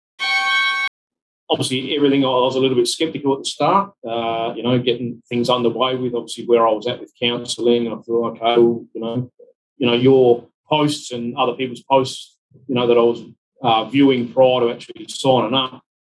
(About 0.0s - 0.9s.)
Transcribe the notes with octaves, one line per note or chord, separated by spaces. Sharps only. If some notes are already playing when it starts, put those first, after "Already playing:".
G5 C#6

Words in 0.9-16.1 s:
obviously, everything I was a little bit skeptical at the start, uh, you know, getting things underway with obviously where I was at with counselling. And I thought, okay, well, you know, you know, your posts and other people's posts, you know, that I was uh, viewing prior to actually signing up,